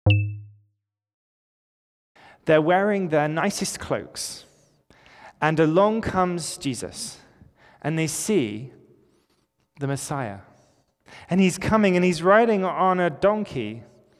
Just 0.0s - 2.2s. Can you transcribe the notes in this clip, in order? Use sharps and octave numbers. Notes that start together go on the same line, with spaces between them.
G#2 E7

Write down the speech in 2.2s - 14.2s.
They're wearing their nicest cloaks and along comes Jesus, and they see the Messiah. And he's coming and he's riding on a donkey,